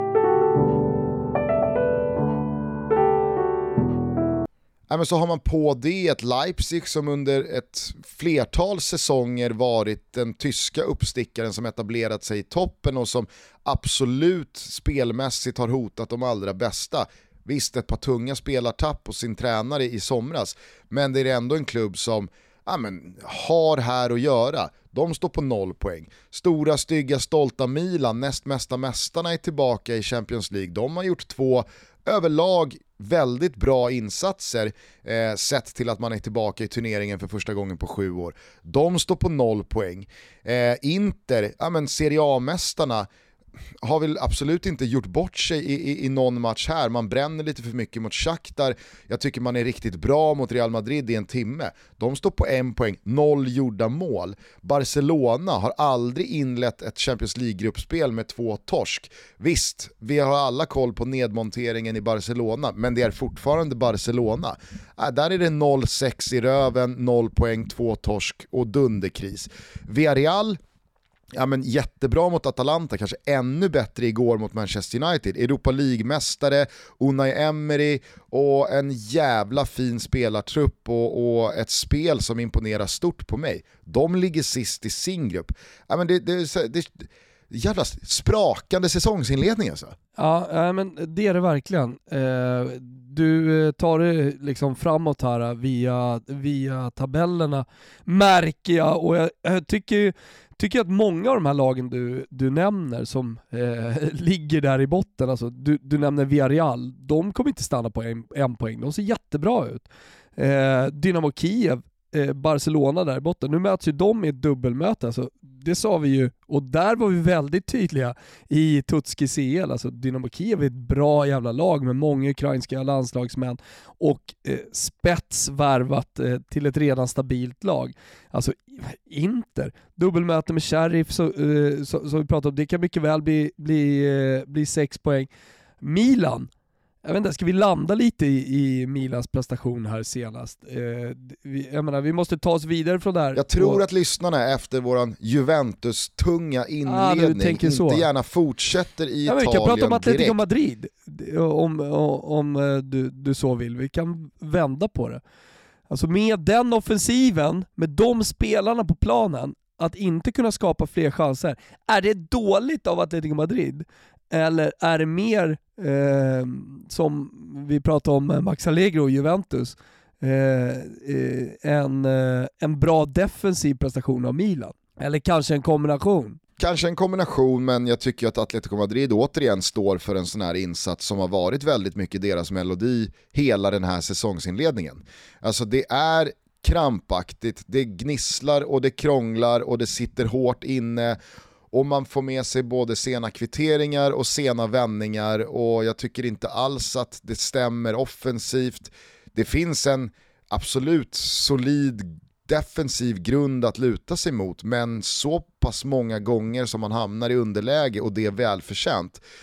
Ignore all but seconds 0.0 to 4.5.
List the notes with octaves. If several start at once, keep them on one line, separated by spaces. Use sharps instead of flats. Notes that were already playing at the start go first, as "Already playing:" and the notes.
Already playing: A2 G4
A4
F#4
G4
A4
E1 D2 D3 G3 B3
D5
E5
D5
B4
D2 D3 A3
A4
G4
F#4
E1 E2 B2
E4